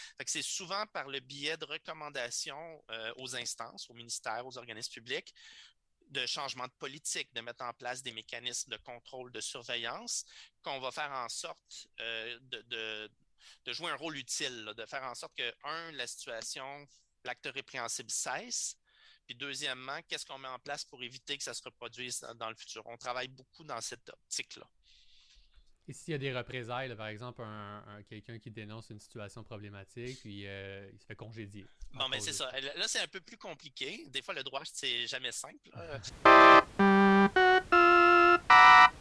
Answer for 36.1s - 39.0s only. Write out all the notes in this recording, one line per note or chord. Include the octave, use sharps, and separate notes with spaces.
E4 G4 C5 D5 D#5 A5
G3
F#4
F4 E6
F#5 A#5 B5 D6 E6